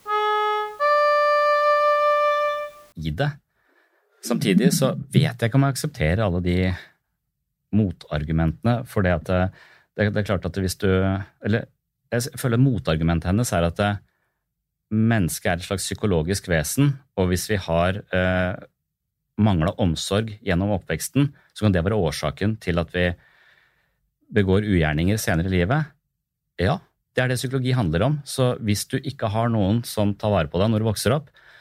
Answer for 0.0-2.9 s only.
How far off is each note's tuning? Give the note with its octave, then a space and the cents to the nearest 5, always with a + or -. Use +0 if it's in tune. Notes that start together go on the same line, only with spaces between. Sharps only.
G#4 +30
D5 +10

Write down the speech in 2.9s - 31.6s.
i det. Samtidig så vet jeg ikke om jeg aksepterer alle de motargumentene. For det, at det, det, er klart at hvis du Eller jeg føler motargumentet hennes er at det, mennesket er et slags psykologisk vesen, og hvis vi har eh, mangla omsorg gjennom oppveksten, så kan det være årsaken til at vi begår ugjerninger senere i livet. Ja, det er det psykologi handler om. Så hvis du ikke har noen som tar vare på deg når du vokser opp,